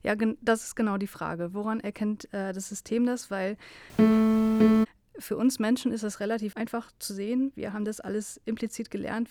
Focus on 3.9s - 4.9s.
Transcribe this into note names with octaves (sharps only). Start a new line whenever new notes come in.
A3
A3